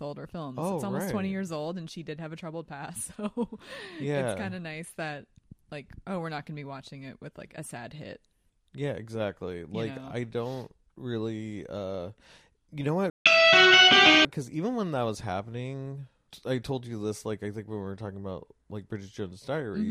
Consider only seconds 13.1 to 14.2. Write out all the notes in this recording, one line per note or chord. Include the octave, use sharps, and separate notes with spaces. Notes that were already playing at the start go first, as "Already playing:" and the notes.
E5
F#4
F#5
G4
D#4